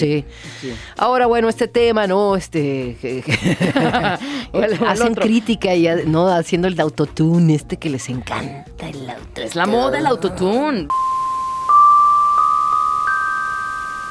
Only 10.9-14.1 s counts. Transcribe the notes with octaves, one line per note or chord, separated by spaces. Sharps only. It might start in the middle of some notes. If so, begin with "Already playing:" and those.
Already playing: C6
D6
D#6
D#6
G6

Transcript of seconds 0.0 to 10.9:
Sí. Sí. Ahora, bueno, este tema, ¿no? Este. que- O el- o el hacen crítica y ¿no? haciendo el autotune, este que les encanta el autotune. Es la moda el autotune.